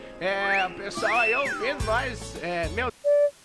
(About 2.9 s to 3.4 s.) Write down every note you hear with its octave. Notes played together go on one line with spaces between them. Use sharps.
D5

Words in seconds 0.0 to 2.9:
É, pessoal aí ouvindo nós. É, meu